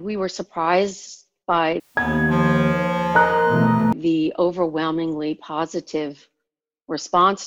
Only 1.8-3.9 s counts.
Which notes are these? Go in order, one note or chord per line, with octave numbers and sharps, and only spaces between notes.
D#2 B3 G#6
F3
A#4 D#5 A#5 F#6
B2 E3 A3